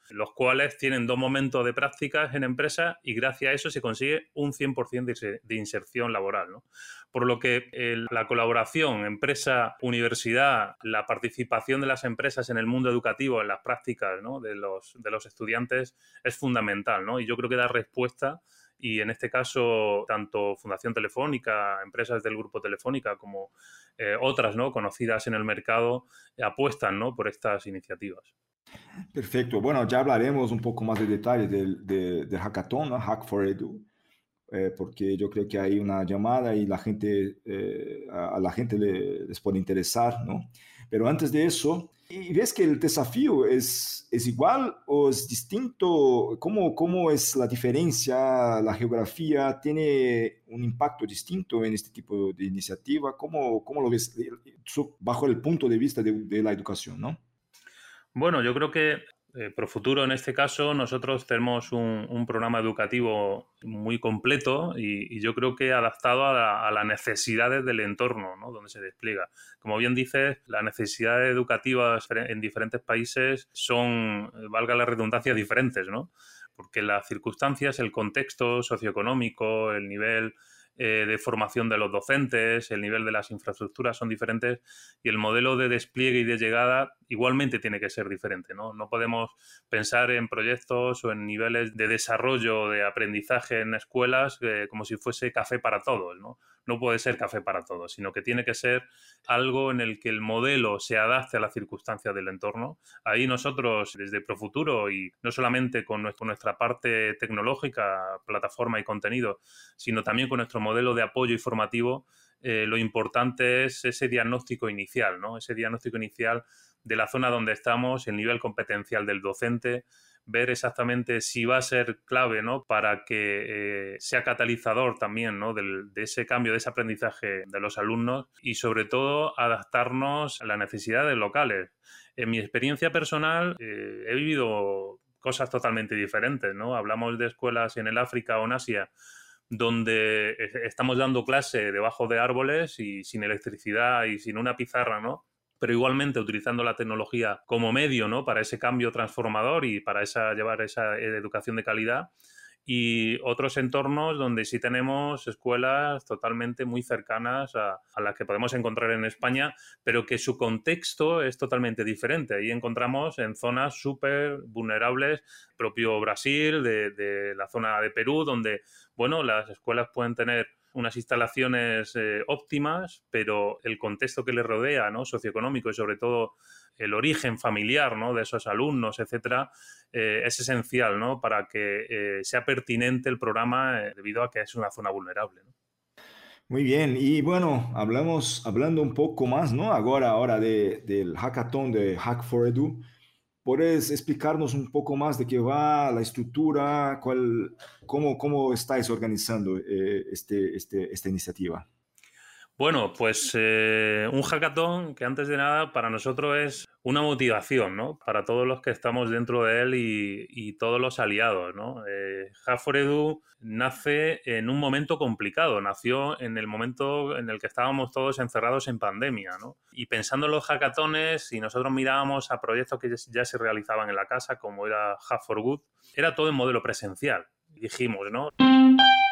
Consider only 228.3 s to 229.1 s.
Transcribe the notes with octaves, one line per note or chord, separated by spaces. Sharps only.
C4
G5